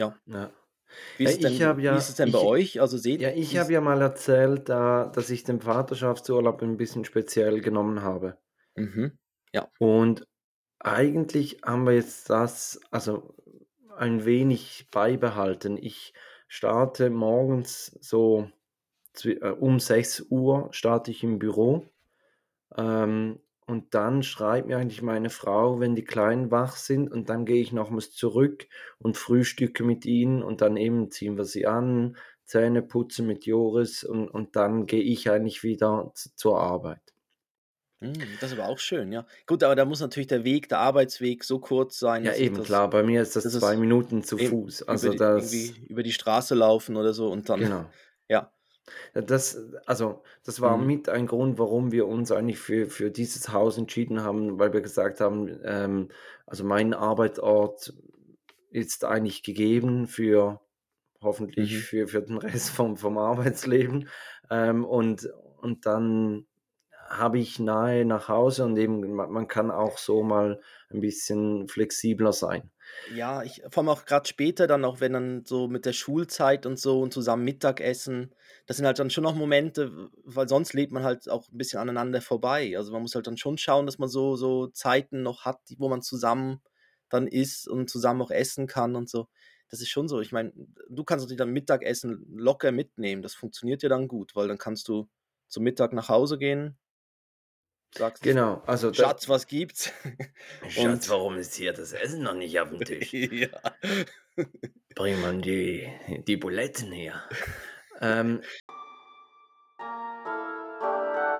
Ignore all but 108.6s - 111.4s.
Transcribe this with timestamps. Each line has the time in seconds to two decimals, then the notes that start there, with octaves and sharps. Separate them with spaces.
108.69 D6
109.79 A#3 G#5 A#5
110.25 E4 A4 E5 F5
110.81 A3 A#3 D4 G4
111.14 A4 F#5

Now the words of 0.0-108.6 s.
ja. ja. Wie, ist, ja, denn, ja, wie ist es denn ich, bei euch? Also seht Ja, ich habe ja mal erzählt, da, dass ich den Vaterschaftsurlaub ein bisschen speziell genommen habe. Mhm. Ja. Und eigentlich haben wir jetzt das, also ein wenig beibehalten. Ich starte morgens so äh, um 6 Uhr starte ich im Büro. Ähm, und dann schreibt mir eigentlich meine Frau, wenn die Kleinen wach sind, und dann gehe ich nochmals zurück und frühstücke mit ihnen und dann eben ziehen wir sie an, Zähne putzen mit Joris und, und dann gehe ich eigentlich wieder zur Arbeit. Hm, das ist aber auch schön, ja. Gut, aber da muss natürlich der Weg, der Arbeitsweg so kurz sein. Ja, eben, das, klar. Bei mir ist das, das zwei ist Minuten zu Fuß. Also über die, das, irgendwie über die Straße laufen oder so und dann. Genau. Ja. Das, also, das war mhm. mit ein Grund, warum wir uns eigentlich für, für dieses Haus entschieden haben, weil wir gesagt haben, ähm, also mein Arbeitsort ist eigentlich gegeben für hoffentlich mhm. für, für den Rest vom, vom Arbeitsleben. Ähm, und, und dann habe ich nahe nach Hause und eben man kann auch so mal ein bisschen flexibler sein. Ja, ich vor allem auch gerade später dann auch, wenn dann so mit der Schulzeit und so und zusammen Mittagessen, das sind halt dann schon noch Momente, weil sonst lebt man halt auch ein bisschen aneinander vorbei. Also man muss halt dann schon schauen, dass man so so Zeiten noch hat, wo man zusammen dann isst und zusammen auch essen kann und so. Das ist schon so. Ich meine, du kannst natürlich dann Mittagessen locker mitnehmen. Das funktioniert ja dann gut, weil dann kannst du zum Mittag nach Hause gehen, sagst genau, also Schatz, was gibt's? Schatz, warum ist hier das Essen noch nicht auf dem Tisch? ja. Bring mal die, die Buletten her. ähm,